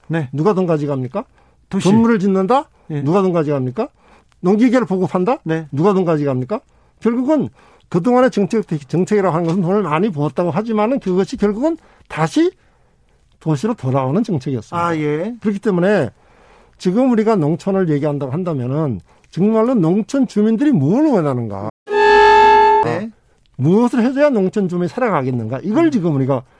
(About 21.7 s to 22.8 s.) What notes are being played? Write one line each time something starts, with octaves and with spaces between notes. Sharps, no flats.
G#4 A5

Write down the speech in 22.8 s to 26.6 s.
네. 무엇을 해줘야 농촌 주민이 살아가겠는가? 이걸 지금 우리가